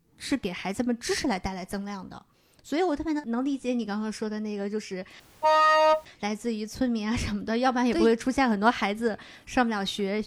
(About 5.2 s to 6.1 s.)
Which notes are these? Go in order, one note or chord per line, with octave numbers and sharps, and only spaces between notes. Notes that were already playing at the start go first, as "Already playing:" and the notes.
D#5 A#5